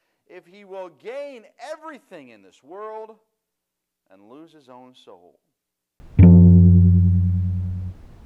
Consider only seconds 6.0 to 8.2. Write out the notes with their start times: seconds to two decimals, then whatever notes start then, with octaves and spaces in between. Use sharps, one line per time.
6.19 F#2 F3